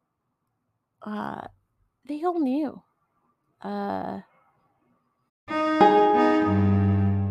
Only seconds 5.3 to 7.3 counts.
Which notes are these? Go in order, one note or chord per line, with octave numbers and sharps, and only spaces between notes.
D#4
G#4
B3 D#4
G2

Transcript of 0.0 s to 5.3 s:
uh, they all knew. Uh,